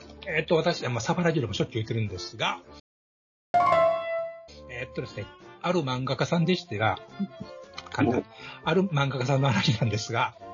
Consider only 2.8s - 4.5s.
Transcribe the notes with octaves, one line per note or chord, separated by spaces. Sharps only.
F5
C#6
C6
E5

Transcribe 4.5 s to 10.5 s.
えーっとですね、ある漫画家さんでしてら、簡単ある漫画家さんの話なんですが、